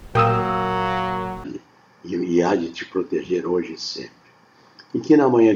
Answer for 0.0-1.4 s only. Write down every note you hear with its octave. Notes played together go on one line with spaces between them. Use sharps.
A#2 F#3 A#3 G5 D#6 E6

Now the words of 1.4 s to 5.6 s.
de, e, e há de te proteger hoje e sempre. E que na manhã